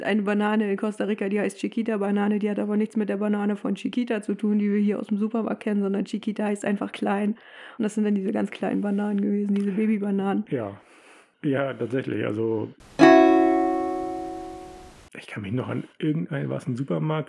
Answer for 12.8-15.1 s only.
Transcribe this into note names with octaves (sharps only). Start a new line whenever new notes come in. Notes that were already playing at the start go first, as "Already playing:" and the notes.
C#4 E4 F#4